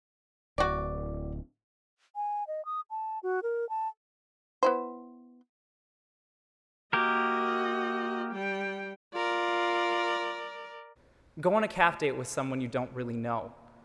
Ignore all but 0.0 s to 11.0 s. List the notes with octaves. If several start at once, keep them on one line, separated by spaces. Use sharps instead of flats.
D1 F#4 D5
G#5
D#5
D#6
A5
F#4
A#4
A5
B3 E4 C5
A#3 F#4 G4 A#4 D#5
G3 G5
F4 A#4 D5